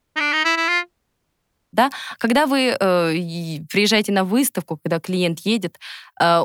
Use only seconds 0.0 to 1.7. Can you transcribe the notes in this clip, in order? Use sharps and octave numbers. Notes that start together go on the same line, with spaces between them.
D#4
D4
D#4
E4
E4
F4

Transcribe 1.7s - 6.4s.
Да? Когда вы э, приезжаете на выставку, когда клиент едет, э,